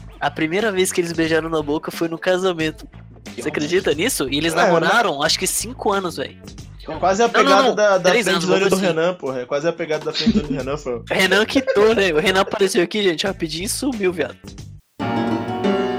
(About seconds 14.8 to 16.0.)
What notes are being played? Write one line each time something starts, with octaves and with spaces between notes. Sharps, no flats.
B1 A#2 F#3 A#3 D4
E4
F#4
E4
F#4
B1 B2 G3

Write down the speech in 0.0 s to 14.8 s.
A primeira vez que eles beijaram na boca foi no casamento. Você acredita nisso? E eles É, namoraram, acho que cinco anos, velho. É quase a Não, não, pegada não. da, da Três anos, friendzone do assim. Renan, porra. É quase a pegada da friendzone do Renan, foi. Renan quitou, né? O Renan apareceu aqui, gente, rapidinho e sumiu, viado.